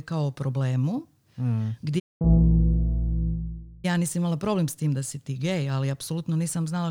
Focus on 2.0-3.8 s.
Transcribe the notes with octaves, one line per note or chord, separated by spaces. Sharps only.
A#1 E3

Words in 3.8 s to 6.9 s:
ja nisam imala problem s tim da si ti gej, ali apsolutno nisam znala